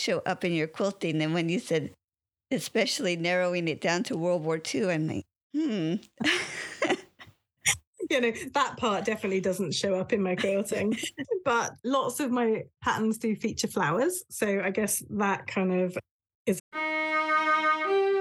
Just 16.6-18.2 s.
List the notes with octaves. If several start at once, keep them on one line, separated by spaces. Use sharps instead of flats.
D#4
G4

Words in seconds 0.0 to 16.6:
show up in your quilting? And when you said, especially narrowing it down to World War II, I'm like, hmm. you know, that part definitely doesn't show up in my quilting, but lots of my patterns do feature flowers. So I guess that kind of is